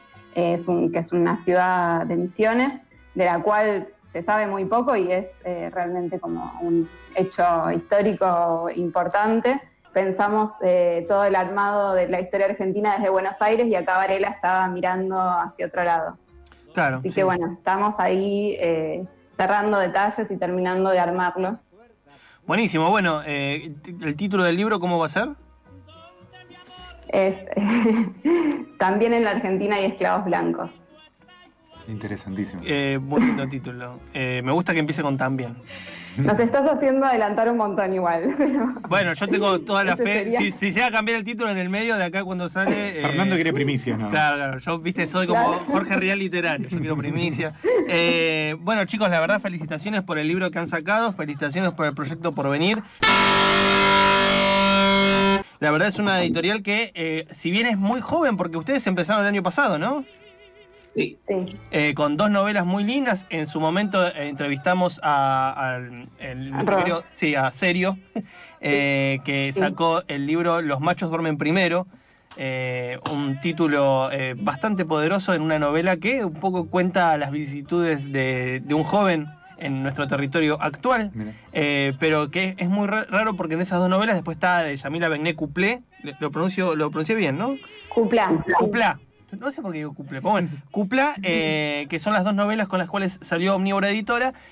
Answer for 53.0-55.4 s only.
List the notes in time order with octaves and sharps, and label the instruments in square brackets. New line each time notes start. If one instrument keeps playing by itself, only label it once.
[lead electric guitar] G3 A4